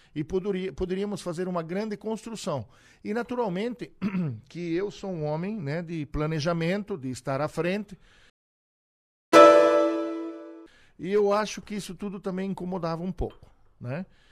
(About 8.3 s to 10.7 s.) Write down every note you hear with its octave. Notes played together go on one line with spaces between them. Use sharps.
E4 A4 B4 D5 E5